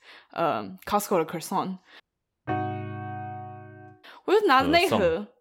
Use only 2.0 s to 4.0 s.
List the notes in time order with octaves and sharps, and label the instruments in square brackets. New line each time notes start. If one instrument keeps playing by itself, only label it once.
[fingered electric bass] G#2 C3 [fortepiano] D#4 F#4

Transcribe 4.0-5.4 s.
我就拿着那一盒。